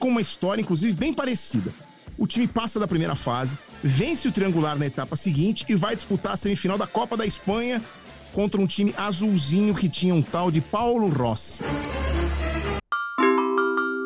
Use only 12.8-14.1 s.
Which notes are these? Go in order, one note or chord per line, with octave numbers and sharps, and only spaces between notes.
D6 F6
C4 E4 G4 C6 E6
B5 D6
D6 F6
D6 F6